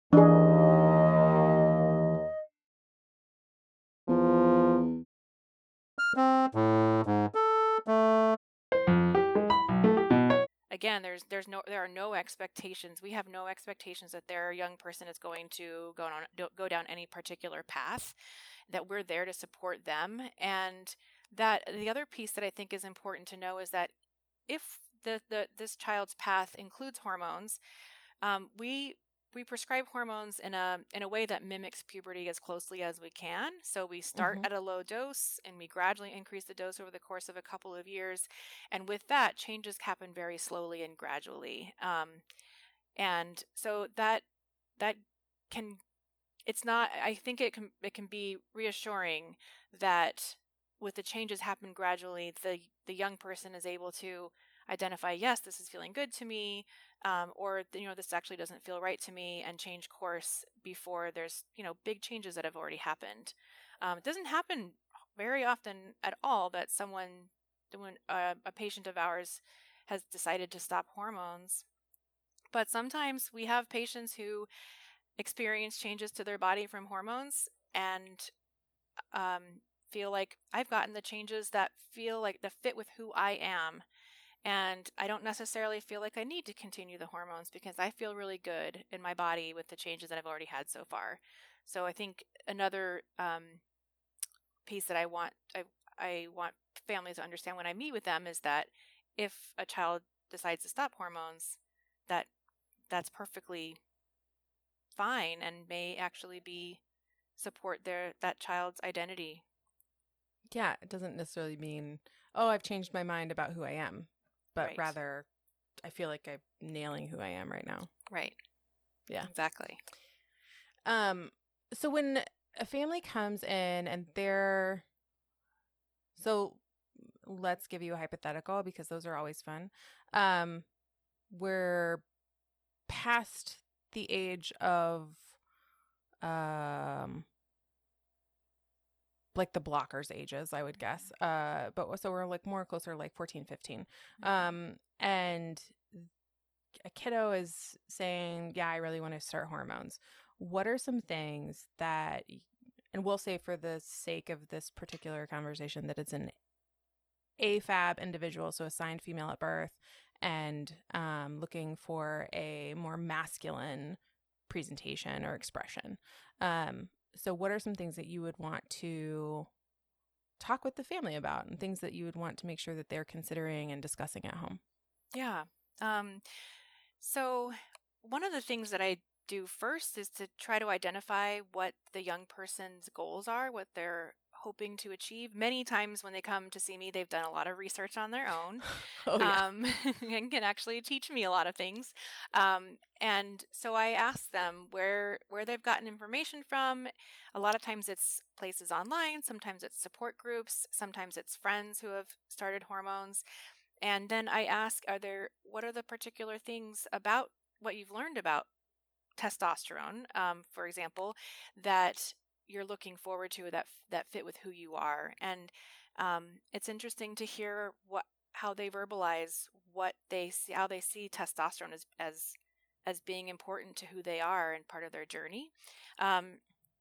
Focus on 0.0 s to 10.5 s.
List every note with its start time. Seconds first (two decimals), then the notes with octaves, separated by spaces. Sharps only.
0.13 D#2 E3 D4 G#4 D#5
4.08 E2 F3
5.99 F6
6.17 C4
6.55 A2
7.06 G#2
7.35 A4
7.87 A3
8.72 C5
8.87 F2
9.15 G4
9.35 G#3
9.50 B5
9.68 B1
9.84 A3
9.97 G4
10.10 B2
10.30 C#5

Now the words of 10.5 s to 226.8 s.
again there's there's no there are no expectations we have no expectations that their young person is going to go on go down any particular path that we're there to support them and that the other piece that i think is important to know is that if the, the this child's path includes hormones um, we we prescribe hormones in a in a way that mimics puberty as closely as we can. So we start mm-hmm. at a low dose and we gradually increase the dose over the course of a couple of years, and with that, changes happen very slowly and gradually. Um, and so that that can it's not. I think it can it can be reassuring that with the changes happen gradually, the the young person is able to identify yes this is feeling good to me um, or you know this actually doesn't feel right to me and change course before there's you know big changes that have already happened um, it doesn't happen very often at all that someone when uh, a patient of ours has decided to stop hormones but sometimes we have patients who experience changes to their body from hormones and um, feel like I've gotten the changes that feel like the fit with who I am. And I don't necessarily feel like I need to continue the hormones because I feel really good in my body with the changes that I've already had so far. So I think another um, piece that I want I I want families to understand when I meet with them is that if a child decides to stop hormones, that that's perfectly fine and may actually be support their that child's identity. Yeah, it doesn't necessarily mean, oh, I've changed my mind about who I am, but Right. rather I feel like I'm nailing who I am right now. Right. Yeah. Exactly. Um so when a family comes in and they're so let's give you a hypothetical because those are always fun. Um we're past the age of um like the blockers ages i would guess. Uh but so we're like more closer like 14 15 um and a kiddo is saying yeah i really want to start hormones. What are some things that and we'll say for the sake of this particular conversation that it's an afab individual so assigned female at birth and um, looking for a more masculine presentation or expression. Um, so what are some things that you would want to talk with the family about and things that you would want to make sure that they're considering and discussing at home Yeah. Um, so, one of the things that I do first is to try to identify what the young person's goals are, what they're hoping to achieve. Many times when they come to see me, they've done a lot of research on their own. oh yeah um, and can actually teach me a lot of things. Um, and so I ask them where where they've gotten information from. A lot of times it's places online. Sometimes it's support groups. Sometimes it's friends who have started hormones. And then I ask, are there what are the particular things about what you've learned about testosterone, um, for example, that you're looking forward to that that fit with who you are. And um, it's interesting to hear what how they verbalize what they see how they see testosterone as as as being important to who they are and part of their journey. Um,